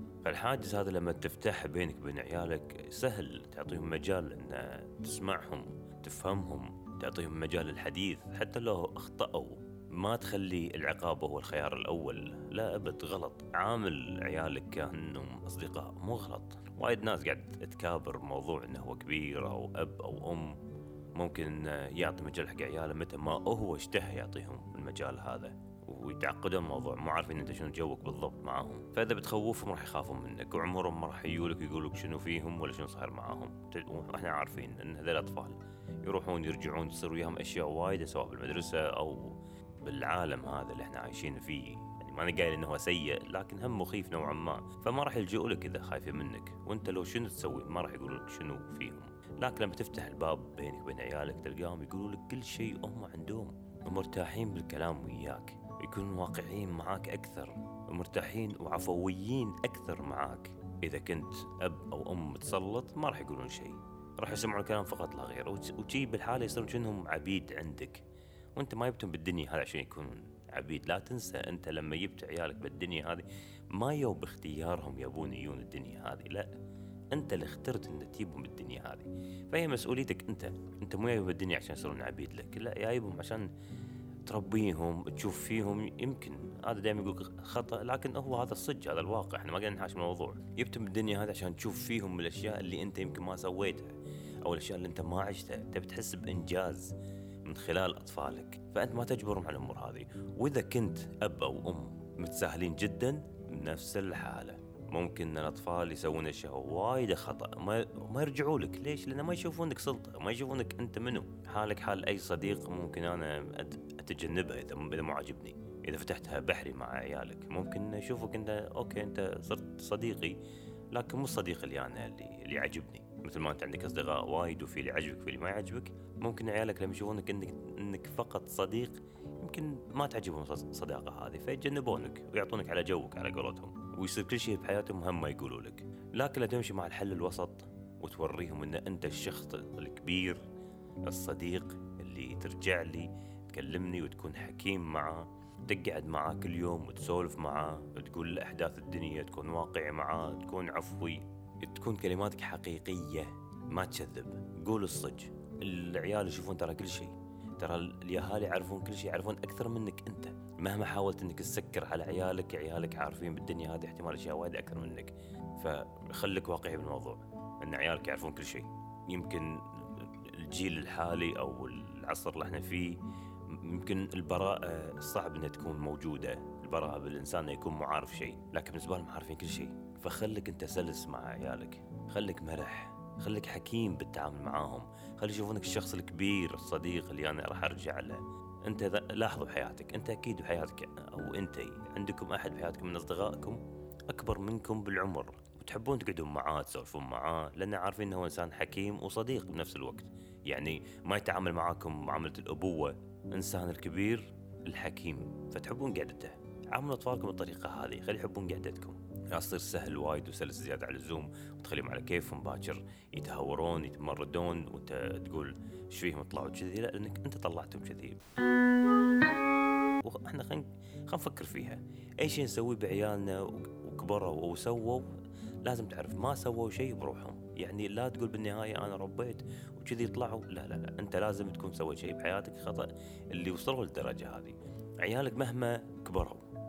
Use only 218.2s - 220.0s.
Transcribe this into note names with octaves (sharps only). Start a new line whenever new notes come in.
B3 F#4
G#4
D#4
C#4 G#4